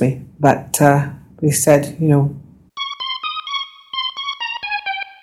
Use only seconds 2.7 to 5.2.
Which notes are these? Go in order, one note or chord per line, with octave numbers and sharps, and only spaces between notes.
C#6
C6
D#6
C#6
C6
C#6
A#5
G#5
G5